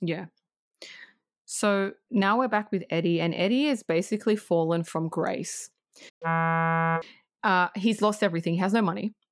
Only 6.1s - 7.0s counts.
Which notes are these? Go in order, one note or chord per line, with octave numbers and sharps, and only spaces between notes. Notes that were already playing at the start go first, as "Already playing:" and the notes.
E3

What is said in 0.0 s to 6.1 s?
yeah. So now we're back with Eddie, and Eddie has basically fallen from grace.